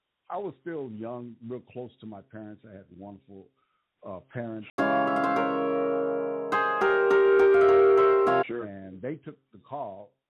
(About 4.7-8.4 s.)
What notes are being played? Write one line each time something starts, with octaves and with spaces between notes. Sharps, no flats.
C#3 E3 G#3 C#5 F5
E5
F5
C5 E5
A#4 C#5
G#4 C5
G4 A#4
G4 A#4
G4 A#4
F5
E5
A#4 C#5
C5 E5
C3 F3 C#5 F5